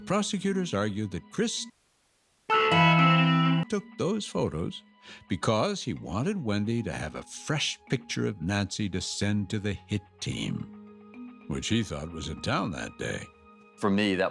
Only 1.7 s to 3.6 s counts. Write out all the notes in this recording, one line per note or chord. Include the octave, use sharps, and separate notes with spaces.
F#4 A4 A5 E6 F#6
E3 D#5 F5 B5 B6 C#7
C4 E6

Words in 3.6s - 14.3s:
took those photos because he wanted Wendy to have a fresh picture of Nancy to send to the hit team, which he thought was in town that day. For me, that